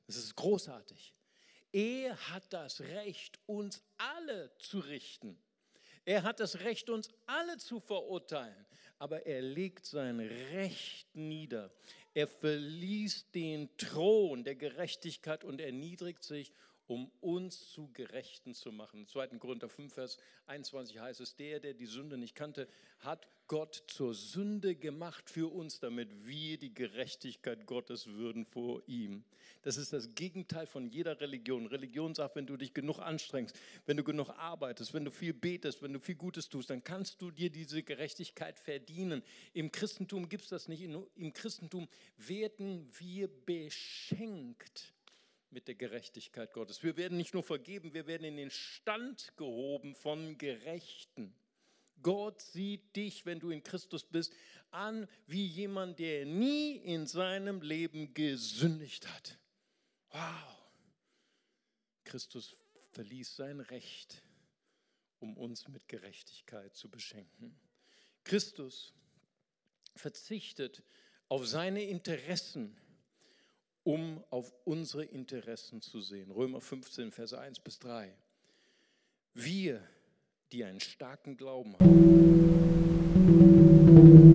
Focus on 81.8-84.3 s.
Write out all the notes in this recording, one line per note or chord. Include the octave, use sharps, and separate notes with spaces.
F#3
E3
F#3
E3
F#3
D#3
E3
D#3
E3
E3